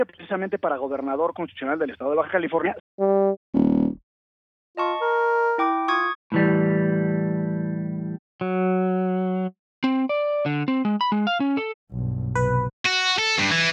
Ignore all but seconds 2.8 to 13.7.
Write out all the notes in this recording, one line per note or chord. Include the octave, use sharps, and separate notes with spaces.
G3
D#1
F4 D#5 A5 C#6
A#4
E4 G5 D6
F4 C#6 D#6 G#6
A2 E3 G3
F#3
C4
D5
D3
C4
G#3
B5
G#3
F5
C#4
A4
B1 G2
B1 C3 B4
F#4
A4
G2
E3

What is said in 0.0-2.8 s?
precisamente para gobernador constitucional del estado de Baja California